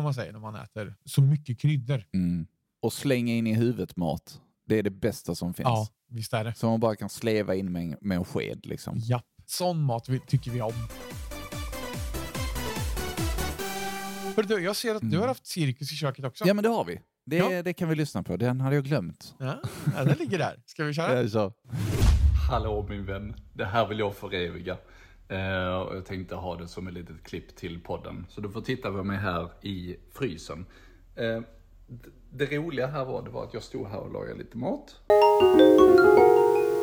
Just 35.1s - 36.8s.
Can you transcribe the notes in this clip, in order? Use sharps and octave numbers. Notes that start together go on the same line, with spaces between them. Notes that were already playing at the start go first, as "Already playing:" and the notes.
Already playing: G#4 D#5
A#5
F#4 G#4
D#4
C5
F#4 C#6
F4
F#4
F6
G#4
A#4 F#5
A#5
G#5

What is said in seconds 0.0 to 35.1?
man säger när man äter så mycket kryddor. Mm. Och slänga in i huvudet mat. Det är det bästa som finns. Ja, visst är det. Som man bara kan sleva in med, med en sked liksom. Japp. Sån mat vi, tycker vi om. Hörru du, jag ser att du har haft cirkus i köket också. Ja, men det har vi. Det, Ja. det kan vi lyssna på. Den hade jag glömt. Ja, ja den ligger där. Ska vi köra? så. Hallå min vän, det här vill jag föreviga. Och jag tänkte ha det som ett litet klipp till podden. Så du får titta på mig här i frysen. D- det roliga här var, det var att jag stod här och lagade lite mat.